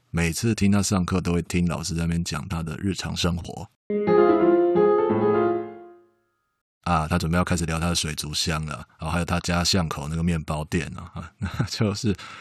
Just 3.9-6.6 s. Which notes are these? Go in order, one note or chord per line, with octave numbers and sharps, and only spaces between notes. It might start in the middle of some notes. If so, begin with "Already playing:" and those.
Already playing: G#3
F3 G#4
F4
E4
F3 F4
F3 G#4
A4
A2
G#4
F4